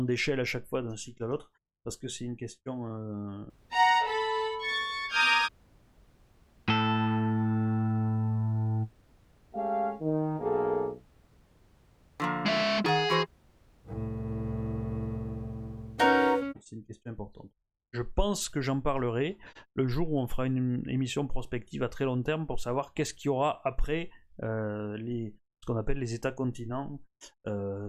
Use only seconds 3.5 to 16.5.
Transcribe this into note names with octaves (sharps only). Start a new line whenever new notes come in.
F#5 A#5
A4 B5
C#6 A6
A#5 D6 D#6 F6 G6 G#6
A2 A4
G#3 A3 C#4 G4 F5
D#3
B1 A#3 G#4 A4
D3 F3 A#3
G#3 E5
D#3 G#4 F#5
E3 F#4 C5
C2 A2
C#4 D#4 F#4 A#4 B4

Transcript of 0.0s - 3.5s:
d'échelle à chaque fois d'un cycle à l'autre, parce que c'est une question, euh,